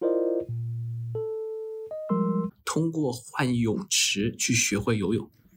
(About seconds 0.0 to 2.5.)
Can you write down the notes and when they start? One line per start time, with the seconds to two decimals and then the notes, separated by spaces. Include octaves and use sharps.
0.01 E4 F4 A#4 C5 D5 D#5
0.49 A#2
1.15 A4
1.91 D#5
2.09 F3 G3 G#3 A#4 C6 E6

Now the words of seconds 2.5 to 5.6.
通过换泳池去学会游泳，